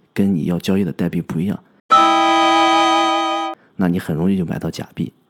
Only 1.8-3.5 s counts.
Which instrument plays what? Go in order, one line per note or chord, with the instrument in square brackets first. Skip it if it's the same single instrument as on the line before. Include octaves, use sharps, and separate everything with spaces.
[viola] E4 D#5 [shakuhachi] G5 [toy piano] E6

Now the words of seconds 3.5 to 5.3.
那你很容易就买到假币